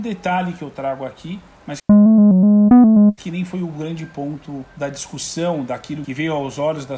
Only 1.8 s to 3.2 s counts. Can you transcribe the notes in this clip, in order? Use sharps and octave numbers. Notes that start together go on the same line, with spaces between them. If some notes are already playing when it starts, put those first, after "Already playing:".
G#3
A3
G#3
F#3
G#3
B3
A3
G#3